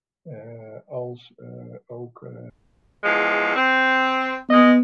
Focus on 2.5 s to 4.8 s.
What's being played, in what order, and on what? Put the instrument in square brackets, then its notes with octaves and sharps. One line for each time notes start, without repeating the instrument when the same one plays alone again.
[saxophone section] E2 F3 G#3
C4
[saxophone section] G#3 D#5 [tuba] B3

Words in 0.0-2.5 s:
als ook